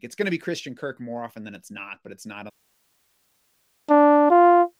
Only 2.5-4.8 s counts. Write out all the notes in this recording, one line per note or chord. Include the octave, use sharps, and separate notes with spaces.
D4
F4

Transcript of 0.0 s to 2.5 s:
It's going to be Christian Kirk more often than it's not, but it's not a,